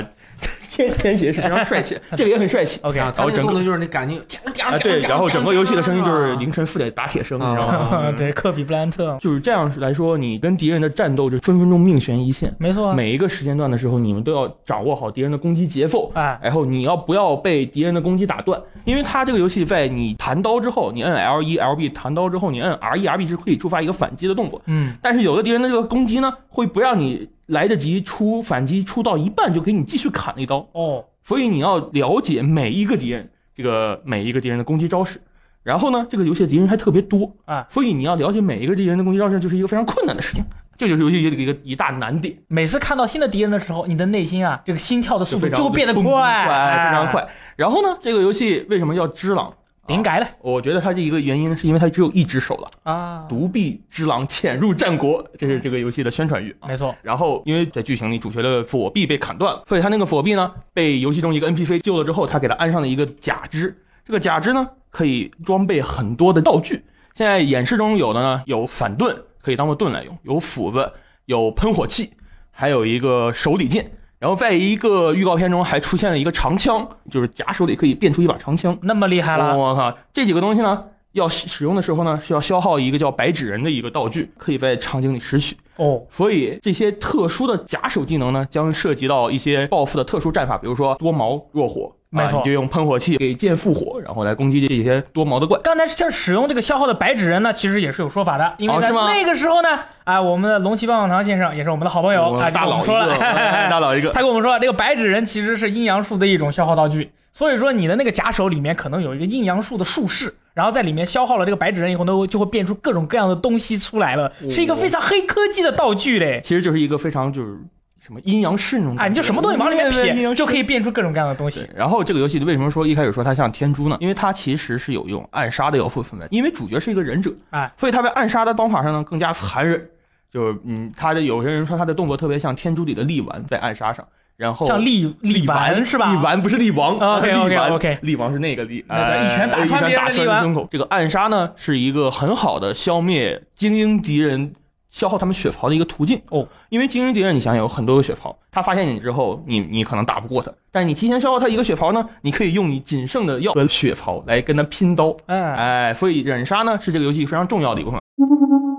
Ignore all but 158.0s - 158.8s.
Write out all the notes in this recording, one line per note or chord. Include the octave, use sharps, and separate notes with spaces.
C#4
D4
C#4
C#4